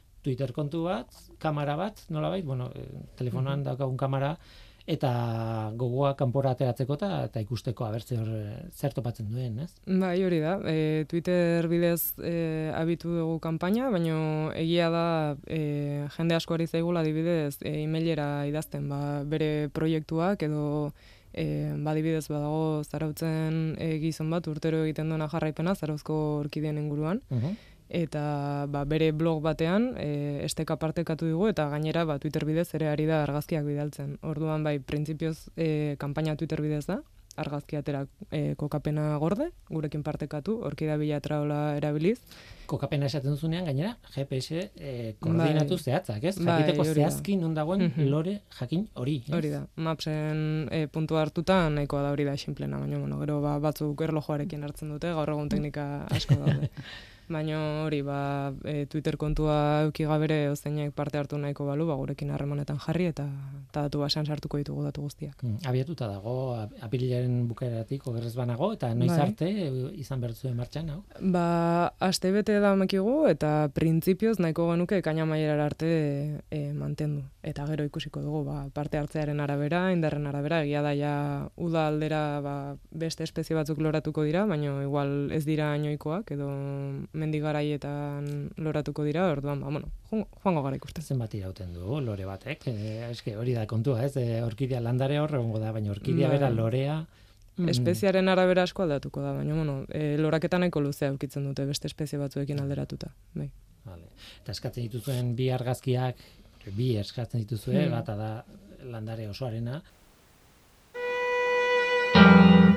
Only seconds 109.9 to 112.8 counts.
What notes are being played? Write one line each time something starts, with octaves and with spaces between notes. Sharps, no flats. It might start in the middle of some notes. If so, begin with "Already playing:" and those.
B4
F2 G3 A#4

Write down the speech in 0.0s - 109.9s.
Twitter kontu bat, kamera bat, nolabait, bueno, e, telefonoan daukagun kamera, eta gogoa kanpora ateratzeko eta, eta ikusteko abertze hor e, zer topatzen duen, ez? Bai, hori da. E, Twitter bidez e, abitu dugu kanpaina, baina egia da e, jende asko ari zaigula adibidez e, emailera idazten ba, bere proiektuak edo e, badibidez badago zarautzen e, gizon bat urtero egiten duena jarraipena zarauzko orkideen inguruan. Eta ba, bere blog batean e, esteka partekatu dugu eta gainera ba, Twitter bidez ere ari da argazkiak bidaltzen. Orduan bai, printzipioz e, kanpaina Twitter bidez da, argazki atera e, kokapena gorde, gurekin partekatu, orkida bila traola erabiliz. Kokapena esaten duzunean, gainera, GPS e, koordinatu Bai. zehatzak, ez? Bai, Jakiteko zehazki non dagoen Mhm. lore jakin hori. ez? Hori da, mapsen e, puntu hartuta nahikoa da hori da sinplena, baina bueno, gero ba, batzuk erlojoarekin hartzen dute, gaur egun teknika asko daude. Baina hori, ba, e, Twitter kontua euki gabere ozeinek parte hartu nahiko balu, ba, gurekin harremanetan jarri eta, eta datu basean sartuko ditugu datu guztiak. Mm, Abiatuta dago, ap- apirilaren bukaeratik ogerrez banago, eta noiz Bai. arte e, izan behar zuen martxan, hau? Ba, aste bete da mekigu eta printzipioz nahiko genuke ekaina maierara arte e, mantendu. Eta gero ikusiko dugu, ba, parte hartzearen arabera, indarren arabera, egia da ja uda aldera ba, beste espezie batzuk loratuko dira, baina igual ez dira inoikoak, edo mendigaraietan loratuko dira, orduan, ba, bueno, joango- gara ikusten. Zenbat irauten du lore batek, e, eske hori da kontua, ez? E, orkidea landare hor egongo da, baina orkidea Bai. bera lorea... mm, Espeziaren arabera asko aldatuko da, baina, bueno, e, loraketa nahiko luzea eukitzen dute beste espezie batzuekin alderatuta. Bai. Vale. Eta eskatzen dituzuen bi argazkiak, bi eskatzen dituzue, Hmm. bata da landare osoarena,